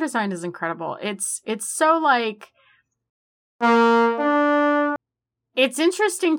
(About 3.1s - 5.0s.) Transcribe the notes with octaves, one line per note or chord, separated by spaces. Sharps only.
A#3
D4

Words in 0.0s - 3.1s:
design is incredible. It's it's so like